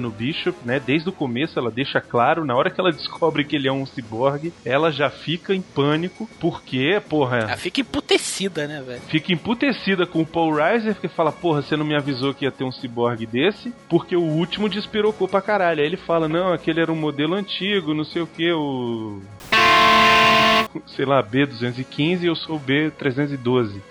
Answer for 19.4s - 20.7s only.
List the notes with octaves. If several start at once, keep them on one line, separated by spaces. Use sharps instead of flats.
A3 F4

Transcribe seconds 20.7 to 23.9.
sei lá, B215 e eu sou o B312.